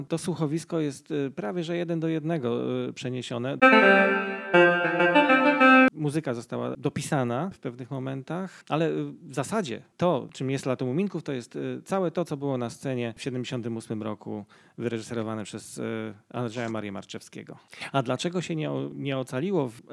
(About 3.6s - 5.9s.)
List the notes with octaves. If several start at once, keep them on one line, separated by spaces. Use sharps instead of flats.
C4
A3
G3
F3
E3
F3
D4
C4
D4
C4